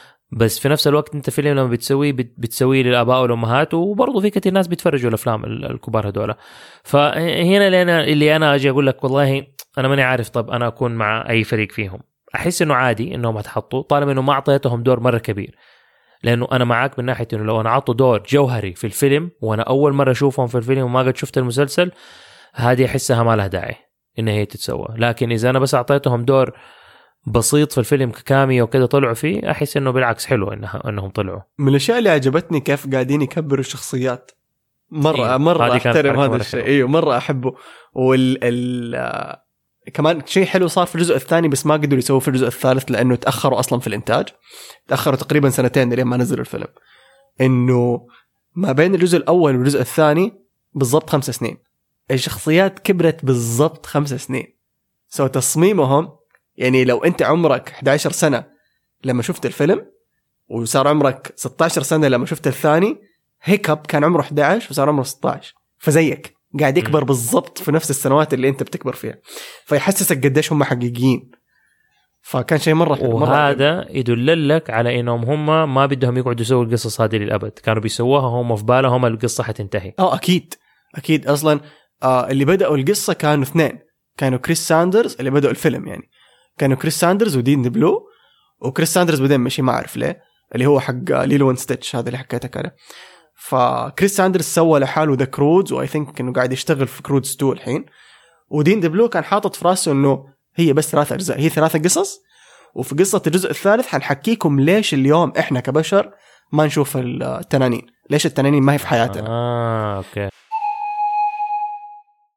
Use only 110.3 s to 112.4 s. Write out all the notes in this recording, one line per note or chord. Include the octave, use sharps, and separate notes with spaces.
A5
G#5